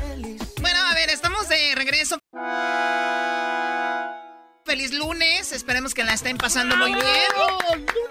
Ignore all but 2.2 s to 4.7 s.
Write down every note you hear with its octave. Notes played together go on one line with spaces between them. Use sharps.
B3 E4 F4 F5 F#5 G#5